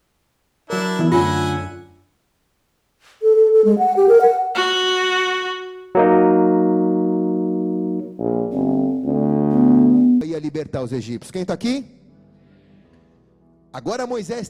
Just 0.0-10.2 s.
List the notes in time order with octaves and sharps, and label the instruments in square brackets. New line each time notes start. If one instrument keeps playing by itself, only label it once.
[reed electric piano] F#3 A#4 [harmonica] D4 E4
[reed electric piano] E3 B3 E4
[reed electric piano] F#2 [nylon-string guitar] D3 A3 C#4 [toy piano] F4 [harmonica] E5 F#5 G#5
[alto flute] A4
A4
A4
G#3
F#5
G4
A#4
F#5
[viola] F#4
[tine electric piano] F#3 A#3 D#4
[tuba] A#1
[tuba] G1 [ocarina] C4
[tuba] D2
[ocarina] B3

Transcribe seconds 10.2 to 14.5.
ia libertar os egípcios. Quem está aqui? Agora Moisés